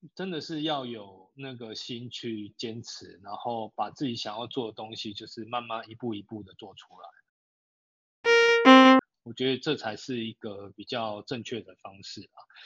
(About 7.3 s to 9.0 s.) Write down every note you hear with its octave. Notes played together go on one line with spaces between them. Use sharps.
A#4
C4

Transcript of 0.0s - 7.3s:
真的是要有那个心去坚持，然后把自己想要做的东西，就是慢慢一步一步的做出来。